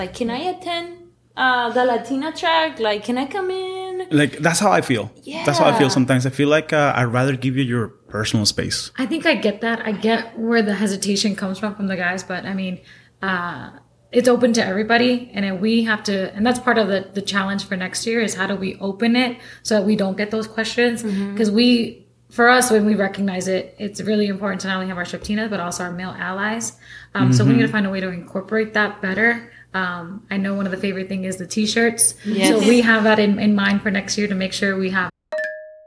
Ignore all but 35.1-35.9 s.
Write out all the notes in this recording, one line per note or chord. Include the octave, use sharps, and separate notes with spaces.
D#5
A6
G#6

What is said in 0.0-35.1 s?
Like, can I attend uh, the Latina track? Like, can I come in? Like that's how I feel. Yeah. That's how I feel sometimes. I feel like uh, I'd rather give you your personal space. I think I get that. I get where the hesitation comes from from the guys, but I mean, uh, it's open to everybody, and we have to, and that's part of the the challenge for next year is how do we open it so that we don't get those questions because we. For us, when we recognize it, it's really important to not only have our SHPEtina, but also our male allies. Um, So we need to find a way to incorporate that better. Um, I know one of the favorite thing is the t-shirts. Yes. So we have that in, in mind for next year to make sure we have